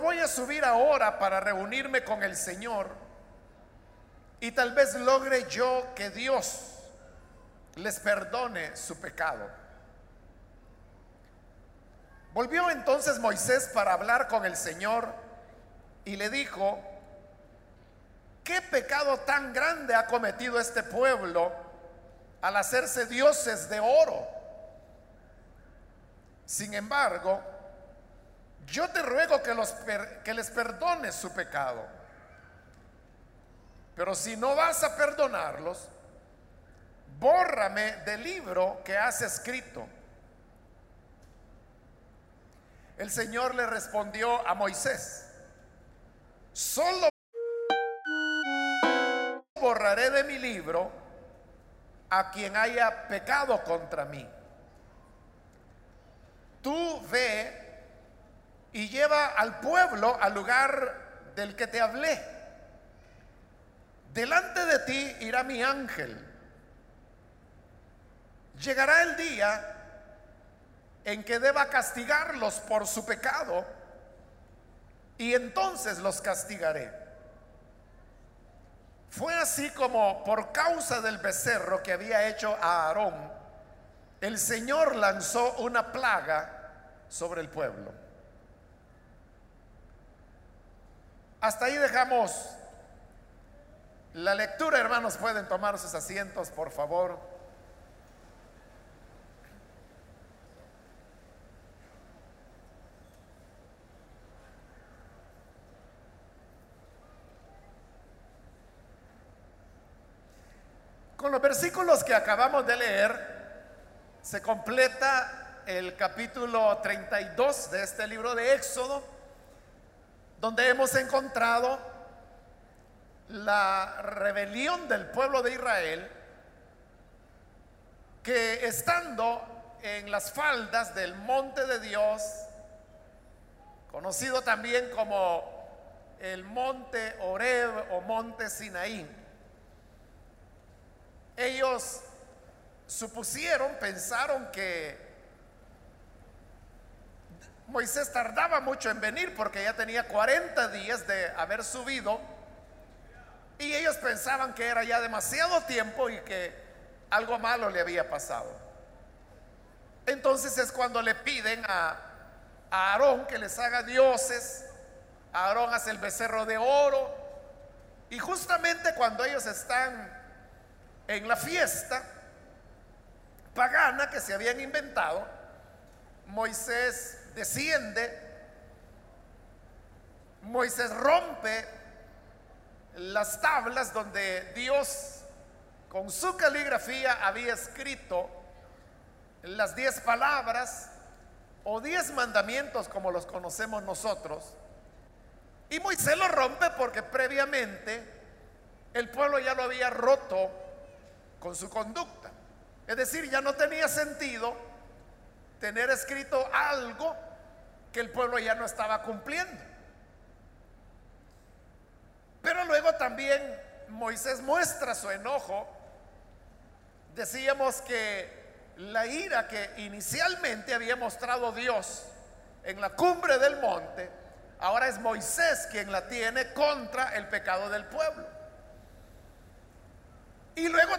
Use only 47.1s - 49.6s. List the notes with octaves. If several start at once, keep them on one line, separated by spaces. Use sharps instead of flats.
A#4
G5
D#4 F#6
C#4 F#5
C4 C#4 E4 B4